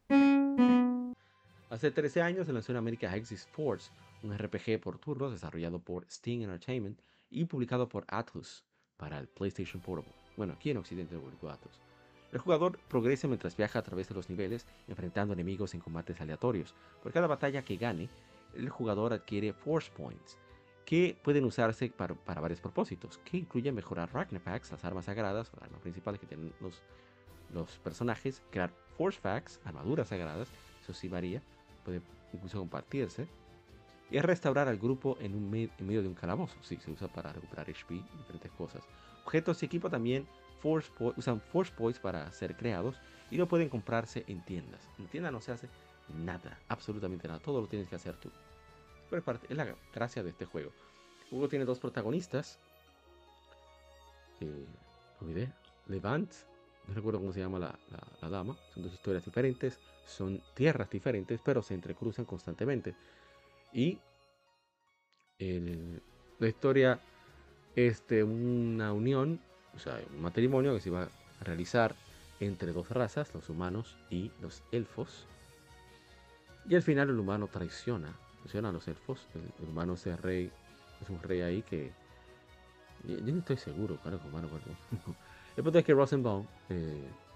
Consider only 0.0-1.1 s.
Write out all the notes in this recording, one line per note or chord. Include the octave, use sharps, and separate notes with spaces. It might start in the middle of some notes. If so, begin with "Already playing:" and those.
C#4
B3